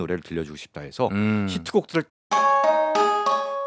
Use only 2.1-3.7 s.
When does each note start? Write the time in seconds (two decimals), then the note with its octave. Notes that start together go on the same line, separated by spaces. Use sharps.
2.31 C#5 G#5
2.64 D#4
2.95 G#4
3.26 C#5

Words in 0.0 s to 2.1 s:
노래를 들려주고 싶다 해서 음. 히트곡들을